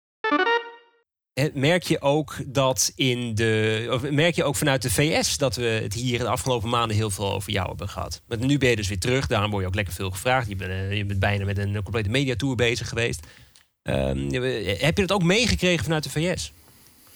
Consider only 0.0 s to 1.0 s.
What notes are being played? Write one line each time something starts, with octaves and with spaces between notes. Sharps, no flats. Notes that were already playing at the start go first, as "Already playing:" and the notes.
A4
D4
F#4
A#4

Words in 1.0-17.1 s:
merk je ook dat in de. Of merk je ook vanuit de VS dat we het hier de afgelopen maanden heel veel over jou hebben gehad? Want nu ben je dus weer terug. Daarom word je ook lekker veel gevraagd. Je bent, eh, je bent bijna met een complete mediatour bezig geweest. Ehm, heb je dat ook meegekregen vanuit de VS?